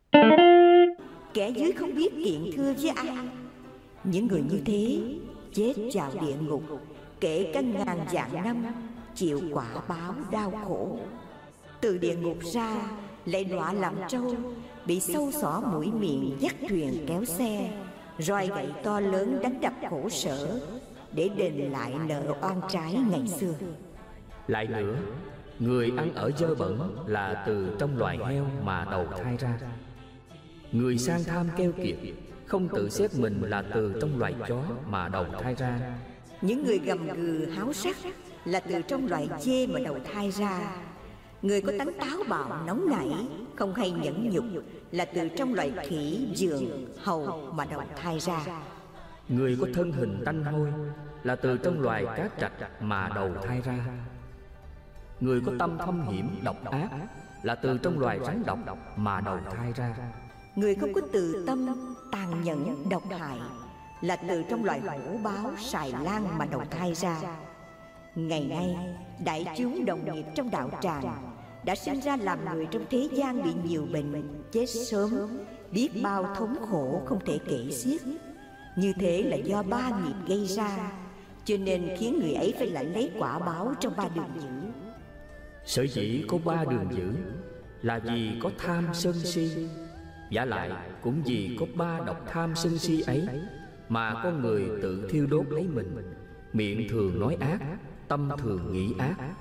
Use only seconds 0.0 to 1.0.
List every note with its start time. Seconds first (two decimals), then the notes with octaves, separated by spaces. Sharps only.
0.14 D4
0.22 A3
0.30 D#4
0.38 F4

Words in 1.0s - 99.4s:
Kẻ dưới không biết kiện thưa với ai. Những người như thế Chết vào địa ngục Kể cả ngàn vạn năm Chịu quả báo đau khổ Từ địa ngục ra Lại đọa làm trâu Bị sâu xỏ mũi miệng dắt thuyền kéo xe roi gậy to lớn đánh đập khổ sở để đền lại nợ oan trái ngày xưa. Lại nữa Người ăn ở dơ bẩn là từ trong loài heo mà đầu thai ra. Người sang tham keo kiệt Không tự xếp mình là từ trong loài chó mà đầu thai ra. những người gầm gừ háo sắc là từ trong loài dê mà đầu thai ra người có tánh táo bạo nóng nảy không hay nhẫn nhục là từ trong loài khỉ giường hầu mà đầu thai ra. Người có thân hình tanh hôi Là từ trong loài cá trạch mà đầu thai ra. Người có tâm thâm hiểm độc ác Là từ trong loài rắn độc mà đầu thai ra. người không có từ tâm tàn nhẫn độc hại Là từ trong loài hổ báo xài lan mà đầu thai ra. Ngày nay Đại chúng đồng nghiệp trong đạo tràng đã sinh ra làm người trong thế gian bị nhiều bệnh, Chết sớm, Biết bao thống khổ không thể kể xiết. Như thế là do ba nghiệp gây ra, Cho nên khiến người ấy phải lãnh lấy quả báo trong ba đường dữ. Sở dĩ có ba đường dữ Là vì có tham sân si. Giả lại cũng vì có ba độc tham sân si ấy Mà con người tự thiêu đốt lấy mình. Miệng thường nói ác, Tâm thường nghĩ ác,